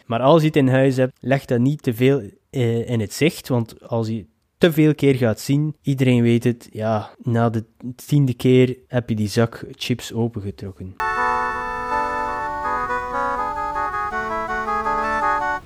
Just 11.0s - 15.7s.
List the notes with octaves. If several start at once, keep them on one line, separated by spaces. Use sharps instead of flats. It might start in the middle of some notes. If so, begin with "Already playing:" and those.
Already playing: F#4 A4 A5
B3
B3
D4
F#4
B3 G#4 G#5
B3 B4
B3
C#4 C#5
D4 G#4 G#5
G#4 G#5
F#4 G#4 G#5
G#4 G#5
A3 F#4 F#5
E4 E5
A3 F#4 F#5
G#4 G#5
D4 G#4 G#5
G#5
A4 A5
F#4 G#4 G#5
F#4 F#5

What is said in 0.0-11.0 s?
Maar als je het in huis hebt, leg dat niet te veel eh, in het zicht, want als je te veel keer gaat zien, iedereen weet het, ja, na de tiende keer heb je die zak chips opengetrokken.